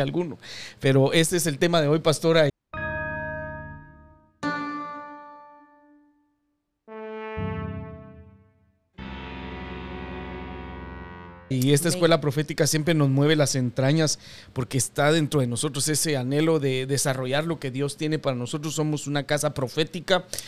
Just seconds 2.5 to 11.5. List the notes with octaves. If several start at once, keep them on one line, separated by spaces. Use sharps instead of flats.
D1 F#2 A2 D#4 D#6 G#6
D4
A3
E2 G2 C3
C2 F2 F#3 B3 A4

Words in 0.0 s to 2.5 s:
alguno. Pero este es el tema de hoy, pastora,